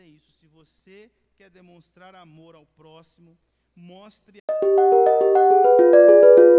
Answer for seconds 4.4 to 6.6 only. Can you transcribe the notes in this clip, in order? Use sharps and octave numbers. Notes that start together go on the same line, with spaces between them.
D#5
G4
F#5
A#4
D#5
G4
F#5
G#4
B4
F4
D5
G#4
B4
F4